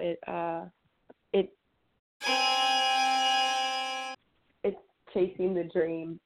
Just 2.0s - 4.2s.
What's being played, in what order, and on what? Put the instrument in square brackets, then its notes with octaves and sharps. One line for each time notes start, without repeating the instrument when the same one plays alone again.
[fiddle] C4 G#5